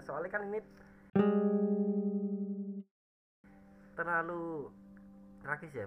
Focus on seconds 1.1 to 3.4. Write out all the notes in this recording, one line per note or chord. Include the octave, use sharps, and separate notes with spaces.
G3 G#3